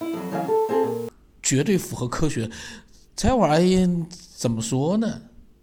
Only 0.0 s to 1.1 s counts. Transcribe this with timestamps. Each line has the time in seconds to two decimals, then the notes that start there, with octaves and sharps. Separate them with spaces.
0.01 E4
0.13 F2 F#3
0.32 C#3 E3 F#3 C#4 C#5 F5
0.48 A4
0.69 C4 F4 G#4 A4
0.83 A#2